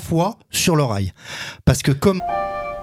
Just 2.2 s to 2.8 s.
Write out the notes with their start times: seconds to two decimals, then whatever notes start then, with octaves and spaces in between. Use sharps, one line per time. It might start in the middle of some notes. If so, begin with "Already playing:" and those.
Already playing: F5
2.29 D5 G5